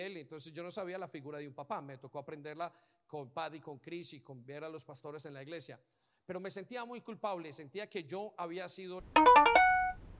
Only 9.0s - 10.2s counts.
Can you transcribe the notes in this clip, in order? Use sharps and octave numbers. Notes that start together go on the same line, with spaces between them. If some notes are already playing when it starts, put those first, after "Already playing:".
D#4
B4
D4
A#4
F#5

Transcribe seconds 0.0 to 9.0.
él, entonces yo no sabía la figura de un papá. Me tocó aprenderla con Paddy, con Chris y con ver a los pastores en la iglesia. Pero me sentía muy culpable, sentía que yo había sido